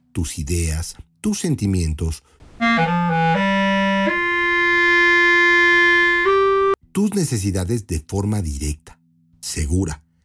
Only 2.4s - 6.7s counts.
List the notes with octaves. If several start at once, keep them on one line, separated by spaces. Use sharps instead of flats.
A#3
E3
F3
E3
G3
F4
G4